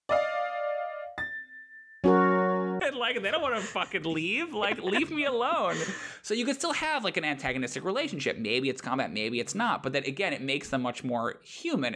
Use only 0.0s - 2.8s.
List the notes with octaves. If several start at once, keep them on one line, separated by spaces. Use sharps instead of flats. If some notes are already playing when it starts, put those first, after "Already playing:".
D5 D#5 F5
A6
F#3 C#4 F#4 A#4